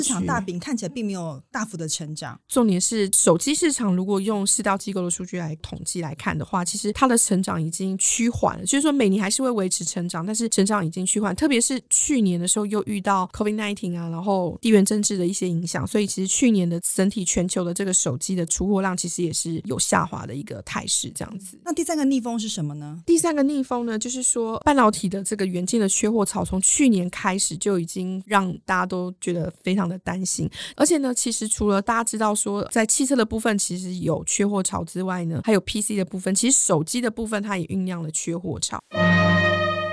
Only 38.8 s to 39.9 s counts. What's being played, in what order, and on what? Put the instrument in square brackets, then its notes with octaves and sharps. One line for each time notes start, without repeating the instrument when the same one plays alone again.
[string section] G2 F3 D#5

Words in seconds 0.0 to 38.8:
市场大饼看起来并没有大幅的成长。重点是手机市场，如果用市调机构的数据来统计来看的话，其实它的成长已经趋缓了。就是说每年还是会维持成长，但是成长已经趋缓。特别是去年的时候又遇到 COVID nineteen 啊，然后地缘政治的一些影响，所以其实去年的整体全球的这个手机的出货量其实也是有下滑的一个态势。这样子。那第三个逆风是什么呢？第三个逆风呢，就是说半导体的这个元件的缺货潮，从去年开始就已经让大家都觉得非常的担心。而且呢，其实除了大家知道说在汽车的部分其实有缺货潮之外呢，还有 PC 的部分，其实手机的部分它也酝酿了缺货潮。